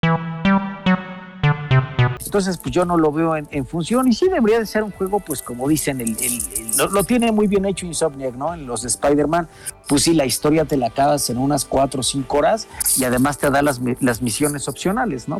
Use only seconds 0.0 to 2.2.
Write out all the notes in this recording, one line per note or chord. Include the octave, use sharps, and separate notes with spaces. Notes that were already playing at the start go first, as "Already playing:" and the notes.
E3
G3
F#3
D3
C3
B2